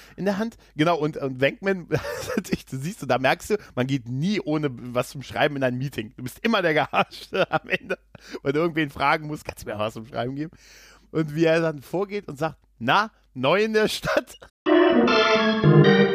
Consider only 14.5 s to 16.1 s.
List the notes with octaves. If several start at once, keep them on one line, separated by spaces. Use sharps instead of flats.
D#4 F4 F#4 D5 E5
A#3 B3
A4 E5 A5 C6 D6 F6
A3 G#6
D3 D#3 G#3 F4
G3 G4 A#4 F#5 G6 A#6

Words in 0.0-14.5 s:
in der Hand. Genau, und, und Wankman, du siehst du, da merkst du, man geht nie ohne was zum Schreiben in ein Meeting. Du bist immer der Geharschte am Ende, weil du irgendwen fragen musst, kannst du mir was zum Schreiben geben? Und wie er dann vorgeht und sagt, na, neu in der Stadt?